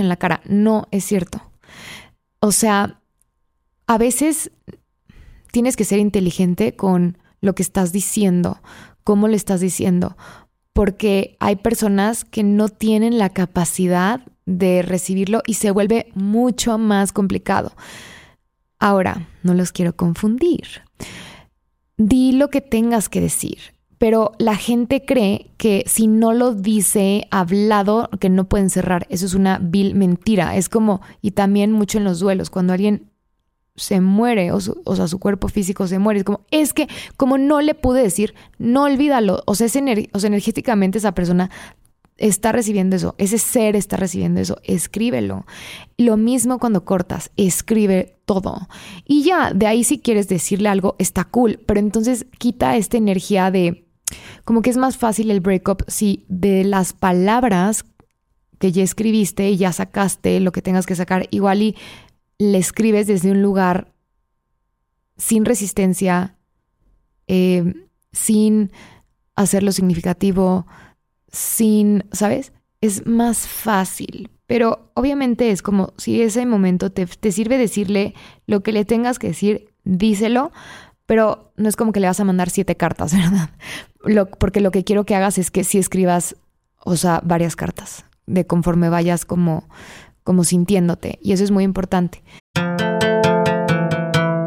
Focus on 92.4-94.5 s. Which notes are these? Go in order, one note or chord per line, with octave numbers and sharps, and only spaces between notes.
F3
A3
A3
F3
F3
E3
E3
E3